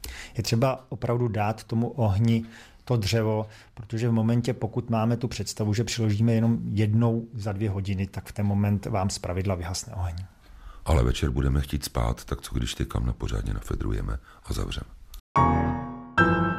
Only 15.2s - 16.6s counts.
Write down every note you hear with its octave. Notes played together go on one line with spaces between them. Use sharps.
E1 E2 C#3 A#5 C#6
G1 F2 E3 E6 G6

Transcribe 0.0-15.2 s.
Je třeba opravdu dát tomu ohni to dřevo, protože v momentě, pokud máme tu představu, že přiložíme jenom jednou za dvě hodiny, tak v ten moment vám zpravidla vyhasne oheň. Ale večer budeme chtít spát, tak co když ty kamna pořádně nafedrujeme a zavřeme?